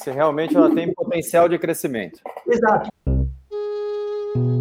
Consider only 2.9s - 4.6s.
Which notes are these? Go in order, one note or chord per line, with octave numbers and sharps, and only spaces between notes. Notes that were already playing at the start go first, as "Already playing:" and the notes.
C2 C3
G#4
B2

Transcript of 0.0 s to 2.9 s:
Se realmente ela tem potencial de crescimento. Exato.